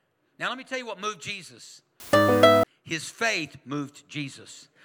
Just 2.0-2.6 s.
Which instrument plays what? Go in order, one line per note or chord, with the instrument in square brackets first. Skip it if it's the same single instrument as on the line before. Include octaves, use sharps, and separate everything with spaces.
[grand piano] G#2 [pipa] D5
[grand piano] B3
[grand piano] B3 [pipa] E5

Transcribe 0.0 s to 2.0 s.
Now, let me tell you what moved Jesus.